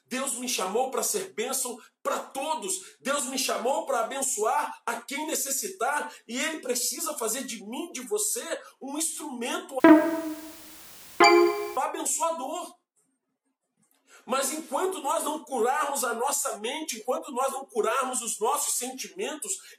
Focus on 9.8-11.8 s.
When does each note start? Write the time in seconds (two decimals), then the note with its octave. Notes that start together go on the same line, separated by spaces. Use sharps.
9.84 D#4 E4
11.20 F4 G#4 C6 D7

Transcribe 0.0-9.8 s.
Deus me chamou para ser bênção para todos. Deus me chamou para abençoar a quem necessitar. E Ele precisa fazer de mim, de você, um instrumento